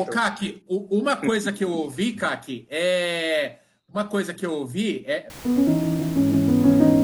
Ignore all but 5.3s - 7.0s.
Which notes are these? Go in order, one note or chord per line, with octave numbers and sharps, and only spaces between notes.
B3
C#4
E3 D#4
E3
E3
G#2 C#4
E3 C#4
G#2 B3
E3 C#4
E3 D#4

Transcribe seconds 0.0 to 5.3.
Ô, Kaki, uma coisa que eu ouvi, Kaki, é. Uma coisa que eu ouvi é.